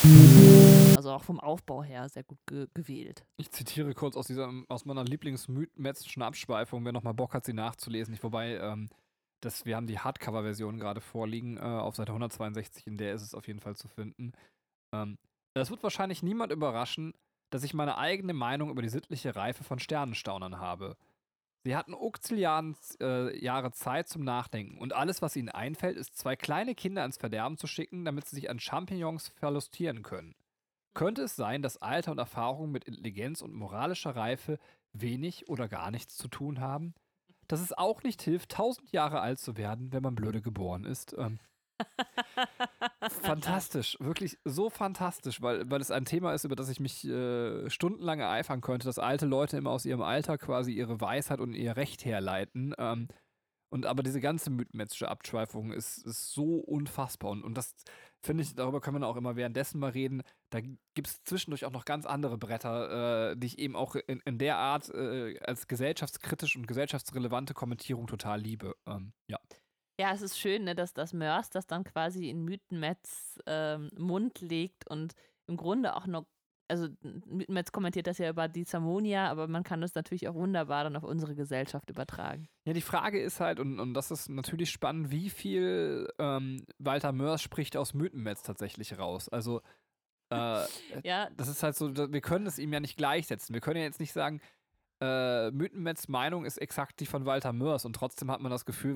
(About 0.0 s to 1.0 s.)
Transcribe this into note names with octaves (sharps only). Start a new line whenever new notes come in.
D#3
C3
D#3
G3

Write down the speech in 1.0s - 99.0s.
Also auch vom Aufbau her sehr gut ge gewählt. Ich zitiere kurz aus dieser, aus meiner Lieblingsmetzischen Abschweifung, wer nochmal Bock hat, sie nachzulesen. Ich, wobei, ähm, das, wir haben die Hardcover-Version gerade vorliegen, äh, auf Seite 162, in der ist es auf jeden Fall zu finden. Ähm, das wird wahrscheinlich niemand überraschen, dass ich meine eigene Meinung über die sittliche Reife von Sternenstaunern habe. Sie hatten Okzilliarden äh, Jahre Zeit zum Nachdenken und alles, was ihnen einfällt, ist, zwei kleine Kinder ins Verderben zu schicken, damit sie sich an Champignons verlustieren können. Könnte es sein, dass Alter und Erfahrung mit Intelligenz und moralischer Reife wenig oder gar nichts zu tun haben? Dass es auch nicht hilft, tausend Jahre alt zu werden, wenn man blöde geboren ist. Ähm, fantastisch, wirklich so fantastisch, weil, weil es ein Thema ist, über das ich mich äh, stundenlang ereifern könnte, dass alte Leute immer aus ihrem Alter quasi ihre Weisheit und ihr Recht herleiten. Ähm, und aber diese ganze mythenmetzische Abschweifung ist, ist so unfassbar. Und, und das finde ich, darüber können wir auch immer währenddessen mal reden. Da gibt es zwischendurch auch noch ganz andere Bretter, äh, die ich eben auch in, in der Art äh, als gesellschaftskritisch und gesellschaftsrelevante Kommentierung total liebe. Ähm, ja. Ja, es ist schön, ne, dass das Mörs das dann quasi in Mythenmetz ähm, Mund legt und im Grunde auch noch, also Mythenmetz kommentiert das ja über die Zamonia, aber man kann das natürlich auch wunderbar dann auf unsere Gesellschaft übertragen. Ja, die Frage ist halt, und, und das ist natürlich spannend, wie viel ähm, Walter Mörs spricht aus Mythenmetz tatsächlich raus. Also, äh, Ja, das ist halt so, wir können es ihm ja nicht gleichsetzen. Wir können ja jetzt nicht sagen, äh, Mythenmetz Meinung ist exakt die von Walter Mörs und trotzdem hat man das Gefühl,